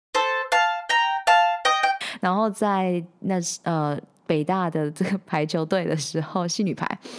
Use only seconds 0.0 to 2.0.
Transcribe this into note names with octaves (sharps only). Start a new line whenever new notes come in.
A4 C5
F5 A5
G5 A#5
F5 A5
D#5 G5
G5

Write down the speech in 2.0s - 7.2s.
然后在那呃。北大的这个排球队的时候，系女排，